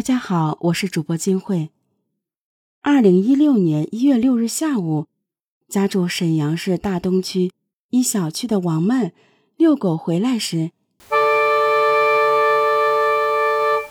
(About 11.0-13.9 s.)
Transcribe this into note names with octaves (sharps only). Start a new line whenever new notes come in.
A4 D5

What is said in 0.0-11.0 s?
大家好，我是主播金慧。二零一六年一月六日下午，家住沈阳市大东区一小区的王曼遛狗回来时，